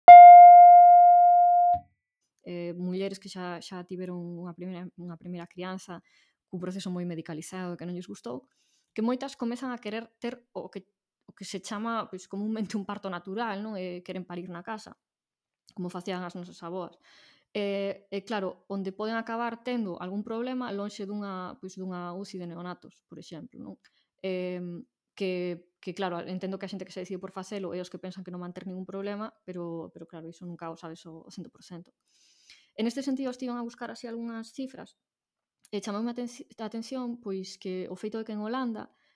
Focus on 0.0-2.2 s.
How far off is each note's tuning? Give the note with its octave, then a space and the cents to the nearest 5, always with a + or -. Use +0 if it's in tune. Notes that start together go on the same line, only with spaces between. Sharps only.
F5 +15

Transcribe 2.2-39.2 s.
eh, mulleres que xa, xa tiveron unha primeira, unha primeira crianza cun proceso moi medicalizado que non lles gustou, que moitas comezan a querer ter o que, o que se chama pois, comúnmente un parto natural, non? E queren parir na casa como facían as nosas avoas. E, e claro, onde poden acabar tendo algún problema lonxe dunha, pois, dunha UCI de neonatos, por exemplo, non? E, que, que claro, entendo que a xente que se decide por facelo é os que pensan que non van ter ningún problema, pero, pero claro, iso nunca o sabes o 100%. En este sentido, estiven a buscar así algunhas cifras e chamoume a, a atención pois que o feito de que en Holanda